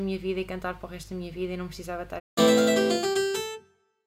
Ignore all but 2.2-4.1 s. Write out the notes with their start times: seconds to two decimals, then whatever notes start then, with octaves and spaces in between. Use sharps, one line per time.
2.38 A2 E3 A3 C4 D5
2.48 E5
2.57 F5
2.67 E5
2.76 G4
2.90 F4
3.03 G4
3.16 G4
3.35 A4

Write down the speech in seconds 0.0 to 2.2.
minha vida e cantar para o resto da minha vida e não precisava estar